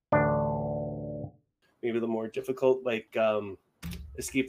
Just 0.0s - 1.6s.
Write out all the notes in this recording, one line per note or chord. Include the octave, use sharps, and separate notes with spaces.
A1 D2 D4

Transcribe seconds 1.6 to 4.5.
maybe the more difficult, like um, Escape